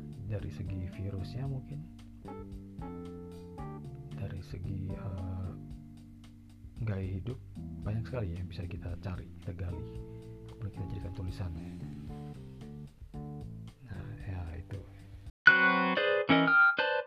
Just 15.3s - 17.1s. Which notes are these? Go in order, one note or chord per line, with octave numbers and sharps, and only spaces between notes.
F#3 C4 F#4 B4 F#6
G#4 B4 C5 D5
E3 C#4 A#4 D#5
G5 D#6 F6
B4 C5 D5 A5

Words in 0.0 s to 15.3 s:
dari segi virusnya mungkin segi uh, gaya hidup banyak sekali ya yang bisa kita cari kita gali. Kemudian kita jadikan tulisannya nah ya itu.